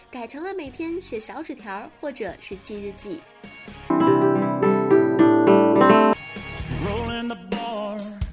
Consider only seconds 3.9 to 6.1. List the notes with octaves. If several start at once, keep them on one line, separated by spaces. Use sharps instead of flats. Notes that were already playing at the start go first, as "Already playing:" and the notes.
Already playing: E3 G3 C4 D4
E4
C3
G4
G3
E4
G3 A4
A2 G4
A2 D4
G3 A3
G3
C4
A3